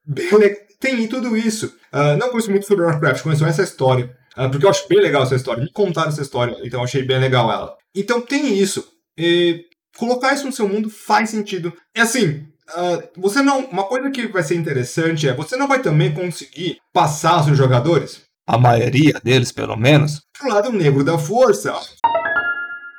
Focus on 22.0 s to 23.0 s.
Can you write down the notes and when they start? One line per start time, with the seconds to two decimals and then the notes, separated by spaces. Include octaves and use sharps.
22.04 A#5
22.15 E5
22.25 G#6
22.36 F6